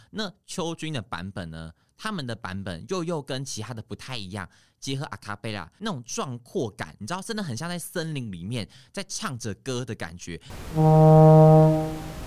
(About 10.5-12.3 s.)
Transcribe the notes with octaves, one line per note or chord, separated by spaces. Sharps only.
D#3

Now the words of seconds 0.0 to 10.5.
那秋君的版本呢？他们的版本又又跟其他的不太一样，结合阿卡贝拉那种壮阔感，你知道，真的很像在森林里面在唱着歌的感觉。